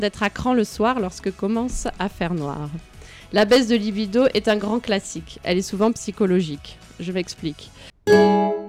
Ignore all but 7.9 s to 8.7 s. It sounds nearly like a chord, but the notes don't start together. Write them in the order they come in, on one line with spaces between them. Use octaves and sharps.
G#4 G3 E4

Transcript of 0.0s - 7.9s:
d'être à cran le soir lorsque commence à faire noir. La baisse de libido est un grand classique. Elle est souvent psychologique. Je m'explique.